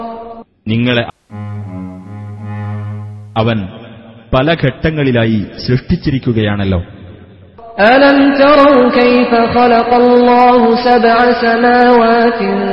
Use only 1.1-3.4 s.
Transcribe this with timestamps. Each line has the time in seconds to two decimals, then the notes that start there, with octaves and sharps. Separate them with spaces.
1.30 G#2
1.66 F#2
2.02 G#2
2.38 G#2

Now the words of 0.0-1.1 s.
നിങ്ങളെ